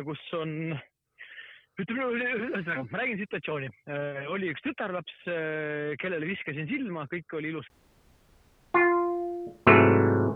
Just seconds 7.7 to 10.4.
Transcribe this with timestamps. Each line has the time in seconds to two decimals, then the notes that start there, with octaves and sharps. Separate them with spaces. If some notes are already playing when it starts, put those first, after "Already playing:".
8.74 F4
9.67 G#2 C3 E3 F#3 A3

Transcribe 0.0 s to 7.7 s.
kus on, ütleme, ühesõnaga, ma räägin situatsiooni. Äh, oli üks tütarlaps, äh, kellele viskasin silma, kõik oli ilus,